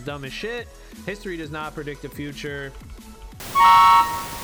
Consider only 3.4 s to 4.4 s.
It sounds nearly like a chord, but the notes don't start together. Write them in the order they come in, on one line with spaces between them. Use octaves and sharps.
C#6 A#5 E6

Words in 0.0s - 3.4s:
dumb as shit. History does not predict the future.